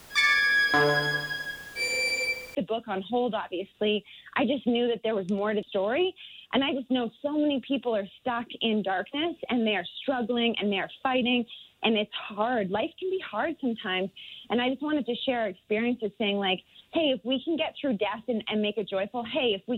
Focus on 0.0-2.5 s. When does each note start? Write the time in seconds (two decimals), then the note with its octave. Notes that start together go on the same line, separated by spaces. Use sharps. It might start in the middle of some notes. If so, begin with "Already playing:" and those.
0.15 D6 G#6 A6 C#7
0.74 D3
1.77 D7